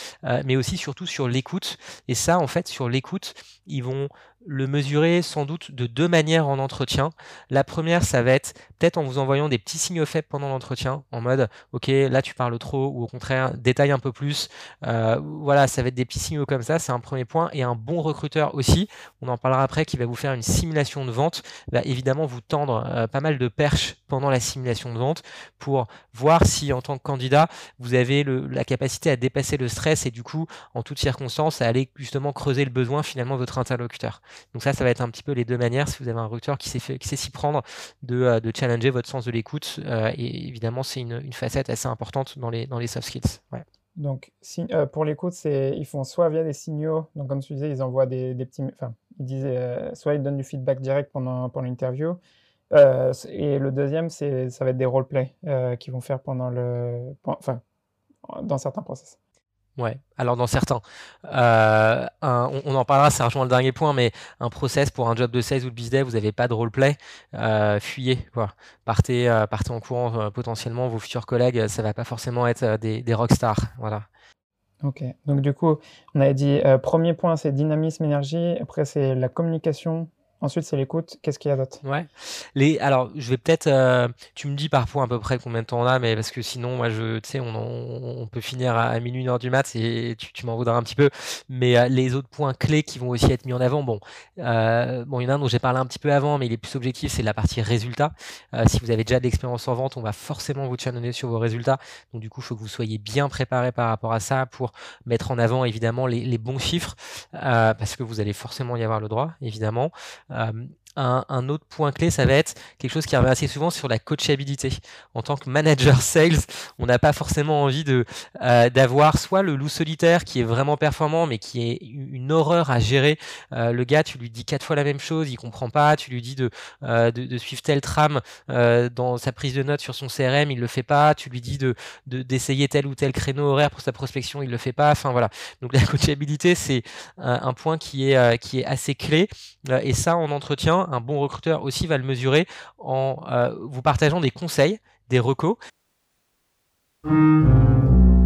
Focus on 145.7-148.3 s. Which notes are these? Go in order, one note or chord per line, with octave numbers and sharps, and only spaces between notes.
D#3
A1 C3
B1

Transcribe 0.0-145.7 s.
Euh, mais aussi surtout sur l'écoute. Et ça, en fait, sur l'écoute, ils vont le mesurer sans doute de deux manières en entretien. La première, ça va être peut-être en vous envoyant des petits signaux faibles pendant l'entretien, en mode OK, là tu parles trop, ou au contraire, détaille un peu plus. Euh, voilà, ça va être des petits signaux comme ça, c'est un premier point. Et un bon recruteur aussi, on en parlera après, qui va vous faire une simulation de vente, va évidemment vous tendre euh, pas mal de perches pendant la simulation de vente pour voir si en tant que candidat, vous avez la capacité à dépasser le stress et du coup, en toutes circonstances, à aller justement creuser le besoin finalement de votre interlocuteur. Donc ça, ça va être un petit peu les deux manières, si vous avez un recruteur qui sait, s'y prendre, de, euh, de, challenger votre sens de l'écoute. Euh, et évidemment, c'est une, facette assez importante dans les, dans les soft skills. Ouais. Donc, euh, pour l'écoute, ils font soit via des signaux, donc comme tu disais, ils envoient des, petits, enfin, ils disaient, euh, soit ils donnent du feedback direct pendant, pendant l'interview, et le deuxième, ça va être des roleplays qu'ils vont faire pendant le, enfin, dans certains process. Ouais, alors dans certains. Euh, on, en parlera, ça rejoint le dernier point, mais un process pour un job de sales ou de business, vous n'avez pas de roleplay, euh, fuyez, quoi. Partez, euh, partez en courant potentiellement, vos futurs collègues, ça va pas forcément être des, des rockstars. Voilà. Ok, donc du coup, on avait dit, premier point, c'est dynamisme, énergie, après c'est la communication, Ensuite, c'est l'écoute. Qu'est-ce qu'il y a d'autre Ouais. Les, alors, je vais peut-être. Euh, tu me dis par point à peu près combien de temps on a, mais parce que sinon, moi, je, tu sais, on, on, peut finir à, minuit une heure du mat et tu, tu m'en voudras un petit peu. Mais euh, les autres points clés qui vont aussi être mis en avant, bon, euh, bon, il y en a un dont j'ai parlé un petit peu avant, mais il est plus objectif, c'est la partie résultat. Euh, si vous avez déjà de l'expérience en vente, on va forcément vous challenger sur vos résultats. Donc, du coup, il faut que vous soyez bien préparé par rapport à ça pour mettre en avant évidemment les, les bons chiffres, parce que vous allez forcément y avoir le droit, évidemment. Um, un, autre point clé, ça va être quelque chose qui revient assez souvent sur la coachabilité. En tant que manager sales, on n'a pas forcément envie euh, d'avoir soit le loup solitaire qui est vraiment performant, mais qui est une horreur à gérer. Euh, le gars, tu lui dis quatre fois la même chose, il comprend pas. Tu lui dis de euh, de, suivre telle trame dans sa prise de notes sur son CRM, il le fait pas. Tu lui dis de d'essayer tel ou tel créneau horaire pour sa prospection, il le fait pas. Enfin voilà. Donc la coachabilité, c'est un point qui est assez clé. et ça, en entretien un bon recruteur aussi va le mesurer en euh, vous partageant des conseils des recos.